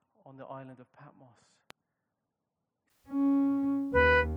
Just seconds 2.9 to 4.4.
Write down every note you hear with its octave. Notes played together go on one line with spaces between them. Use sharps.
C#4
D#2 B4